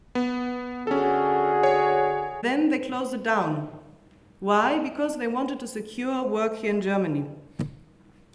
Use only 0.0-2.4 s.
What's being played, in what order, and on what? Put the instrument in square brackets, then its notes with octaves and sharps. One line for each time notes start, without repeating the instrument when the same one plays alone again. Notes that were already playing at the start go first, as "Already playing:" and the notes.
[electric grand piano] B3
[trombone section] D3 F#4 G#4 [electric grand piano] C#4 A4
[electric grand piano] C#5